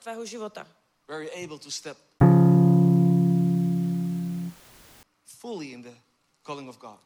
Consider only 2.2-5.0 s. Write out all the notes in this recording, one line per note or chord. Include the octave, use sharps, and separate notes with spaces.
C#3 F3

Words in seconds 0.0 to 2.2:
tvého života. where you're able to step